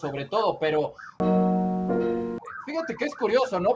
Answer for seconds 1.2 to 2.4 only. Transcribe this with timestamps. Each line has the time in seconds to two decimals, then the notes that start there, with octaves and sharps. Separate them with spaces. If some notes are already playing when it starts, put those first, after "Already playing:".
Already playing: F#3 A#3 D#4 F#4
1.88 A#3 F4 A#4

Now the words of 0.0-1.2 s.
Sobre todo, pero